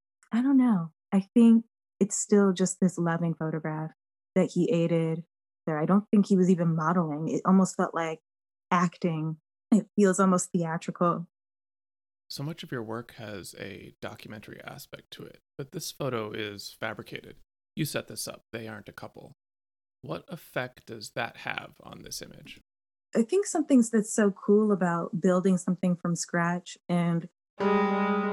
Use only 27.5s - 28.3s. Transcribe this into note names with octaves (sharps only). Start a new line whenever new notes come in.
G3 G#3
G#3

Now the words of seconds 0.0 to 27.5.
I don't know. I think it's still just this loving photograph that he aided there i don't think he was even modeling. It almost felt like acting. It feels almost theatrical. So much of your work has a documentary aspect to it but this photo is fabricated. You set this up. They aren't a couple. What effect does that have on this image? I think something that's so cool about building something from scratch and